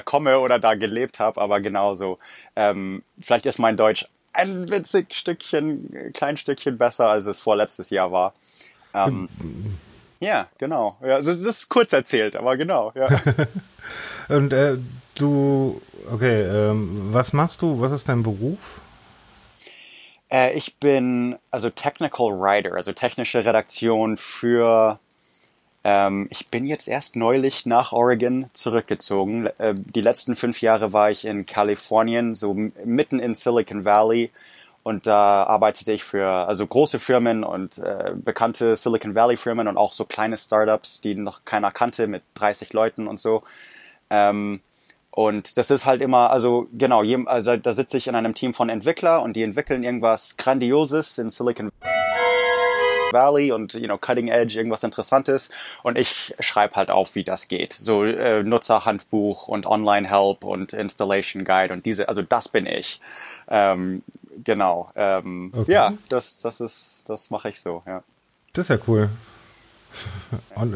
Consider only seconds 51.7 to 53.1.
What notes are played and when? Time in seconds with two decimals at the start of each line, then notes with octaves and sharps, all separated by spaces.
51.84 E5 F#5
52.15 B4 F5 A#5 C6 G#6
52.76 G#4 B4 B5 C6 D#6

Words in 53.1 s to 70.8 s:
Valley und you know Cutting Edge, irgendwas Interessantes und ich schreibe halt auf, wie das geht. So äh, Nutzerhandbuch und Online Help und Installation Guide und diese, also das bin ich. Ähm, genau. Ähm, okay. Ja, das, das ist, das mache ich so, ja. Das ist ja cool. Und